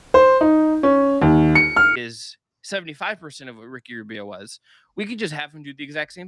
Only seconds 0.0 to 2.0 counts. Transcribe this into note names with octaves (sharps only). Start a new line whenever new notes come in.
C5
D#4
C#4
D#2
C#7
F6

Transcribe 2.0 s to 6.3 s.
is 75% of what Ricky Rubio was, we could just have him do the exact same